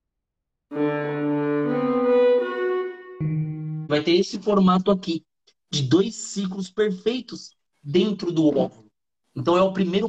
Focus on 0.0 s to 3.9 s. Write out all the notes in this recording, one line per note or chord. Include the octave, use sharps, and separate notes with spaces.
D3
D3
B3 C4
B4
F#4
D#3